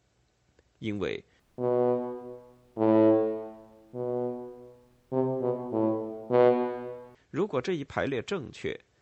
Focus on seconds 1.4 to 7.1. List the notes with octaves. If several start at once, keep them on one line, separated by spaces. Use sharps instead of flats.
B2
A2
B2
C3
B2
A2
B2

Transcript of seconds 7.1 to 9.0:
如果这一排列正确。